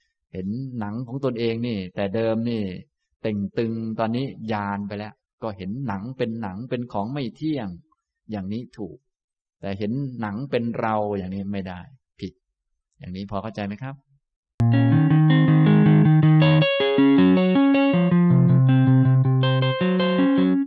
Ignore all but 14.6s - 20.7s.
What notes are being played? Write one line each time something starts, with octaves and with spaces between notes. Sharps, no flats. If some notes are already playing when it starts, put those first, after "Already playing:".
Already playing: A#2
C#4
D#3
D#3
C4
D#3
G#3
D#3
D#3
D#3
C#5
C#5
G#4
C#4
F#3
C#5
C#4
C#5
F3
F3
C3
C3
C4
C3
C3
C3
C5
C5
F#3
C5
C#4
F#3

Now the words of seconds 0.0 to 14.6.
เห็นหนังของตนเองนี่ แต่เดิมนี่เต่งตึงตอนนี้ยานไปแล้ว ก็เห็นหนังเป็นหนังเป็นของไม่เที่ยงอย่างนี้ถูกแต่เห็นหนังเป็นเราอย่างนี้ไม่ได้ผิดอย่างนี้พอเข้าใจไหมครับ